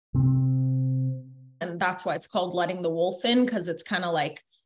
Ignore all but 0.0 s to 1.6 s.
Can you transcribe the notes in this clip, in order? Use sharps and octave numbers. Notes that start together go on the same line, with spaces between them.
C3 C4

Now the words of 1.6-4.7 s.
And that's why it's called Letting the Wolf In, because it's kind of like,